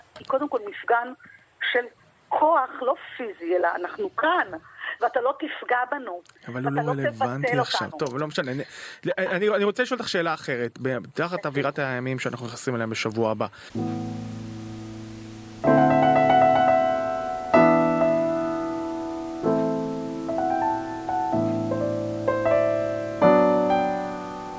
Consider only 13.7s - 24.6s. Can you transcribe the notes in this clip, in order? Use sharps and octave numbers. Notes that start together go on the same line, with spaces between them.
A2 E3 B3
D3 A3 C4 E4 E5
F#5
E5
F#5
E5
F#5
E5
F#5
E5
E3 B3 D4 E5
E5
E3 A3 C4 E4
E5
F#5
G5
A5
F#5
A2 E3 B3 D4 E5
C5
D5
C5
E5
D5
F#3 B3 D4 D5
G5